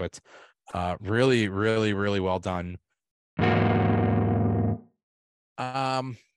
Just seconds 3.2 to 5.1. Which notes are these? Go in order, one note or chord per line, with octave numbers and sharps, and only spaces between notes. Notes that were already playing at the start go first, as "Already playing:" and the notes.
E2 G#2 A#3 F#4